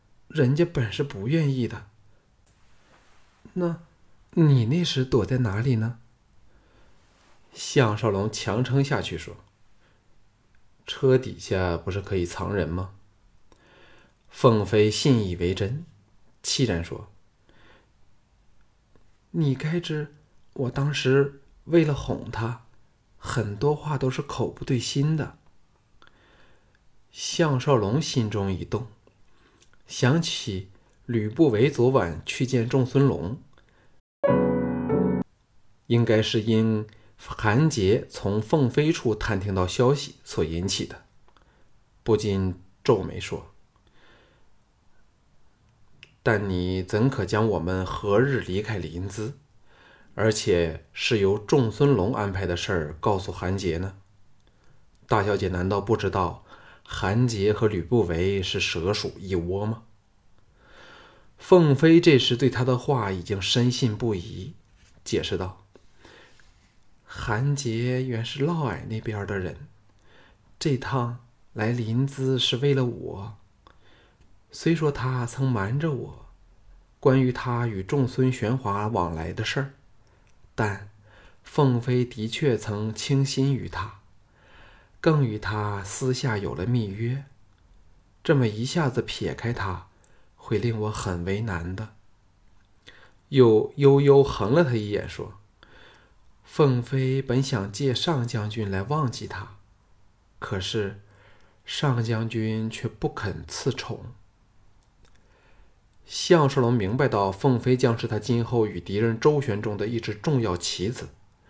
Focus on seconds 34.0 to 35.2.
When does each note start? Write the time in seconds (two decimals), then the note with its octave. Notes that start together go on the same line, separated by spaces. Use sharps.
34.24 C#5
34.27 E2 C#3 F#3 B4
34.89 E2 C#3 F#3 A4